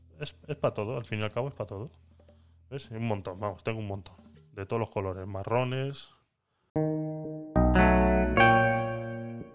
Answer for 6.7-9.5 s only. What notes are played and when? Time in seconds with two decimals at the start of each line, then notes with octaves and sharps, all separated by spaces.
6.76 D#3
7.56 B1 D#5 G5
7.75 F#3 A3
8.37 A#2 C#5 F5 G5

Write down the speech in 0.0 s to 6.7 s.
Es, es para todo, al fin y al cabo es para todo. ¿Ves? Un montón, vamos, tengo un montón. De todos los colores. Marrones,